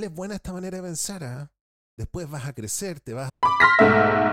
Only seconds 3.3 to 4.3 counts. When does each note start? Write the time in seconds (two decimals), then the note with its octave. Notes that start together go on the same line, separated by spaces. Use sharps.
3.43 B5 D6
3.60 C6 F6 A#6 B6
3.79 B1 G#2 A3 E5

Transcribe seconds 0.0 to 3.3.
es buena esta manera de pensar, ¿ah? Después vas a crecer, te vas